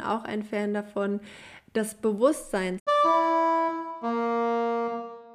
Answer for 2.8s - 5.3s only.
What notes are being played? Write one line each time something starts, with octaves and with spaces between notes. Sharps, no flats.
D5
E4
A#3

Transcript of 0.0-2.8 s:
auch ein Fan davon, das Bewusstsein